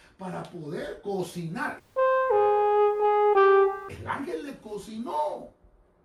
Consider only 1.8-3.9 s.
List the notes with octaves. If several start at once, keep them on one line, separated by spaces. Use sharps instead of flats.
C5
G#4
G#4
G4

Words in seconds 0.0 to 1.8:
para poder cocinar.